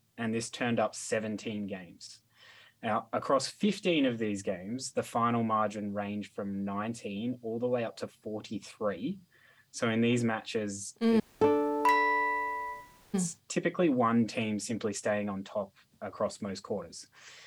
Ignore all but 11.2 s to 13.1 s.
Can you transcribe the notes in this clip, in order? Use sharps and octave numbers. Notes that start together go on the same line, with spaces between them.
D4 A4
B5 B6